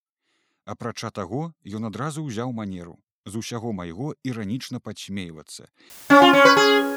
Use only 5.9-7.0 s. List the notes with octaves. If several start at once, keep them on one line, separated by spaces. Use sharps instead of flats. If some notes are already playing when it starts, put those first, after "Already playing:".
C#4
F4
C#4
B4
G#4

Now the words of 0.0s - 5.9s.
апрача таго ён адразу ўзяў манеру з усяго майго іранічна падсмейвацца